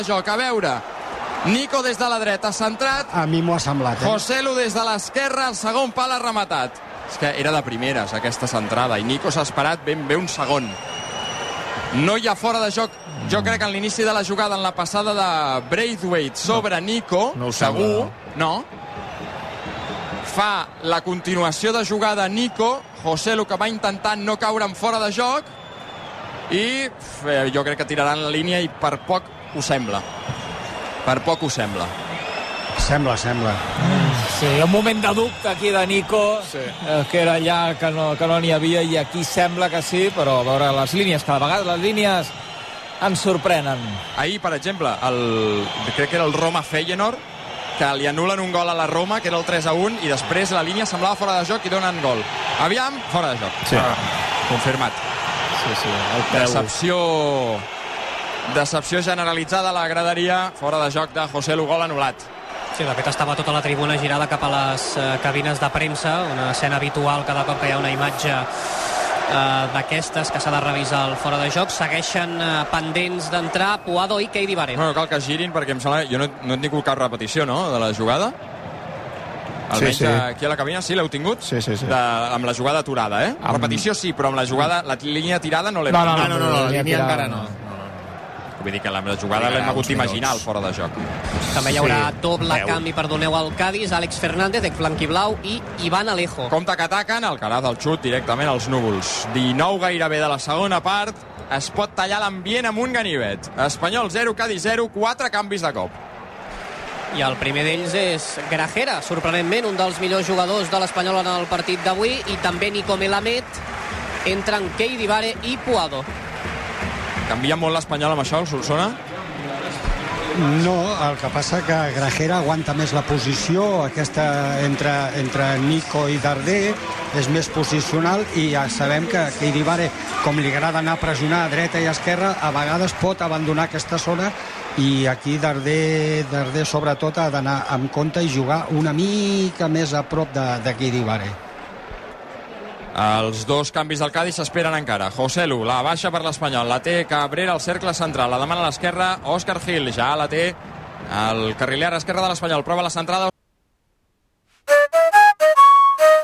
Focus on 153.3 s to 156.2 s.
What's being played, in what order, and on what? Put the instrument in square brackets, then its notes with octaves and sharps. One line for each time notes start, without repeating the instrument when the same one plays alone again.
[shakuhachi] D5
E5
G#5
D#5
C#6
D#5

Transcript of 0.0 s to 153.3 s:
joc. A veure, Nico des de la dreta, centrat. A mi m'ho ha semblat, eh? Joselu des de l'esquerra, el segon pal ha rematat. És que era de primeres, aquesta centrada, i Nico s'ha esperat ben bé un segon. No hi ha fora de joc. Jo crec que en l'inici de la jugada, en la passada de Braithwaite sobre Nico, No segur, sembla, no. Fa la continuació de jugada Nico, Joselu que va intentant no caure en fora de joc, i eh, jo crec que tiraran la línia i per poc ho sembla. Per poc ho sembla. Sembla, sembla. Sí, un moment de dubte aquí de Nico, sí. eh, que era allà que no que no n'hi havia i aquí sembla que sí, però a veure les línies, cada vegada les línies ens sorprenen. Ahir, per exemple, el, crec que era el Roma Feyenoord, que li anulen un gol a la Roma, que era el 3 a 1, i després la línia semblava fora de joc i donen gol. Aviam, fora de joc. Sí. Ah, confirmat. Sí, sí, el peu. Decepció decepció generalitzada a la graderia, fora de joc de José Lu, gol anul·lat. Sí, de fet estava tota la tribuna girada cap a les eh, cabines de premsa, una escena habitual cada cop que hi ha una imatge eh, d'aquestes que s'ha de revisar el fora de joc. Segueixen eh, pendents d'entrar Puado i Keidi Vare. Bueno, cal que girin perquè em sembla... Jo no, no he tingut cap repetició, no?, de la jugada. Almenys Sí, sí. aquí a la cabina sí l'heu tingut? Sí, sí, sí. De, amb la jugada aturada, eh? Amb- Repetició sí, però amb la jugada, la línia tirada no l'hem No, no, tingut. no, no, no, la línia encara no. no. Vull dir que la jugada l'hem hagut d'imaginar al fora de joc. També hi haurà Sí, doble veu. canvi, perdoneu, al Cádiz, Àlex Fernández, ex blanquiblau, i Ivan Alejo. Compte que ataquen, el Caraz el xut directament als núvols. 19 gairebé de la segona part, es pot tallar l'ambient amb un ganivet. Espanyol 0, Cádiz 0, 4 canvis de cop. I el primer d'ells és Grajera, sorprenentment, un dels millors jugadors de l'Espanyol en el partit d'avui, i també Nico Melamed, entren Keidi Vare i Puado. Canvia molt l'Espanyol amb això, el Solsona? No, el que passa que Grajera aguanta més la posició, aquesta entre, entre Nico i Darder és més posicional i ja sabem que, que Iribare, com li agrada anar a pressionar a dreta i a esquerra, a vegades pot abandonar aquesta zona i aquí Darder, Darder sobretot ha d'anar amb compte i jugar una mica més a prop de, de Iribare. Els dos canvis del Cádiz s'esperen encara. José Lu, la baixa per l'Espanyol. La té Cabrera al cercle central. La demana a l'esquerra Òscar Gil. Ja la té el carriler esquerre de l'Espanyol. Prova la centrada